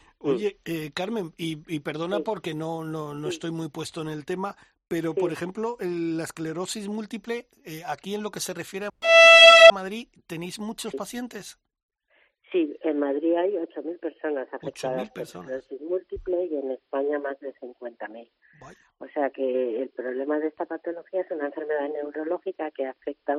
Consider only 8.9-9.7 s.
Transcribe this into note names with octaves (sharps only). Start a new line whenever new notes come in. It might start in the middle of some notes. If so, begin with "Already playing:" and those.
E5